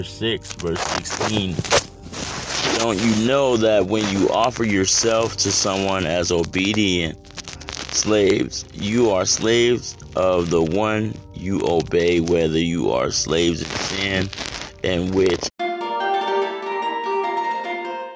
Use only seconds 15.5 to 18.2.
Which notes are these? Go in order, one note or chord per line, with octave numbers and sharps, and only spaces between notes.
F4 F5
A#4 D5
F4 G4 G5
A4 A5
A#4 D5
G4 G5
E4 A4 A5
G4 A#4
C6
E4 A#4 A#5
G4 A#4
F4 A#4 A#5
A#4 A#5
C5
A#4 A#5
F4 A#4 A#5
C5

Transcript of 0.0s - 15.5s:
6, verse 16. Don't you know that when you offer yourself to someone as obedient slaves, you are slaves of the one you obey, whether you are slaves of sin, in which